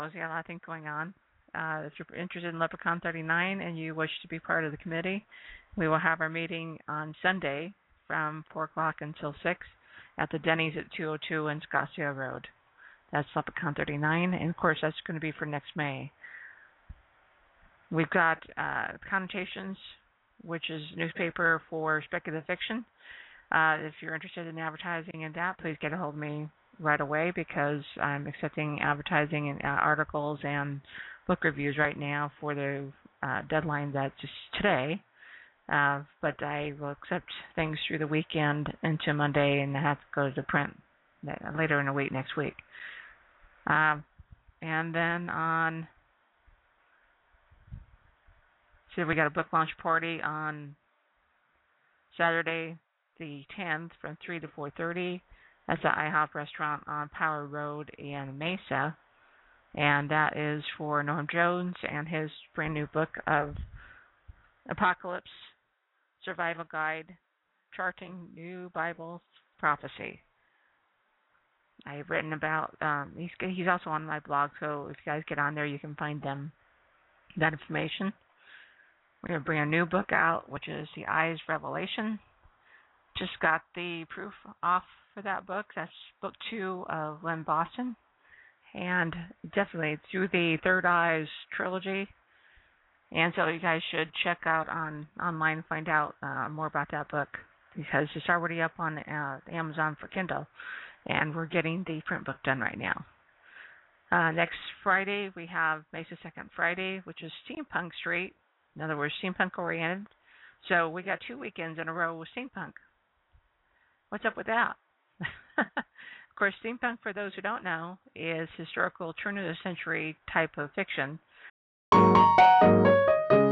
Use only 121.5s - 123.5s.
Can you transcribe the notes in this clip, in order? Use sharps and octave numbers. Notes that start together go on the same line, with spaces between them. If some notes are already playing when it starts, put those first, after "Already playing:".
G#2 F#3 A#3 A#5 C#6
A#5 C#6
F#5 A#5
G#2 F#3 A#3 D#5
C#5
D#5
C#3 G#3 D#5